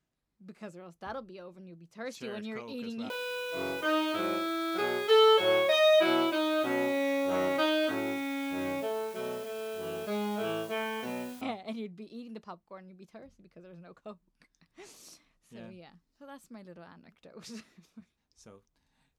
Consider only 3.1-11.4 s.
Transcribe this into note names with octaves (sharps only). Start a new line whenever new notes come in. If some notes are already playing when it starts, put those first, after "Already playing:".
Already playing: B4
F#2 C#3 E3
D#4
G#2 F#3 E4
B2 F#3 G#4
A4
A2 F#3 C#5
D#5
B2 F#3 E4
D#4
B2 F#3 C#4
F#2 D#3 F#3
D#4
A2 F#3 C#4
F#2 D#3 F#3
A3
B2 F#3 A3
A3
F#2 E3
G#3
A2 E3 A3
A3
B2 F#3 B3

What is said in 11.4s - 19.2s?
yeah, and you'd be eating the popcorn and you'd be thirsty because there's no coke. so Yeah. yeah. So that's my little anecdote. So,